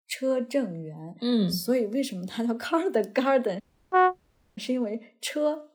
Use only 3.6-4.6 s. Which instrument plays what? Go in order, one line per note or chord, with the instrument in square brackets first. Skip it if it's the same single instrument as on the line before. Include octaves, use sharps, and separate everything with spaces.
[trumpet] F#4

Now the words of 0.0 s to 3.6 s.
车正园。嗯，所以为什么它叫 Car the Garden？